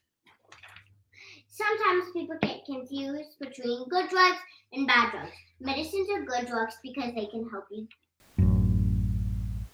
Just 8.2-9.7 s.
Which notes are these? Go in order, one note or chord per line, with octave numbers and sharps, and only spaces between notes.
A1 F#2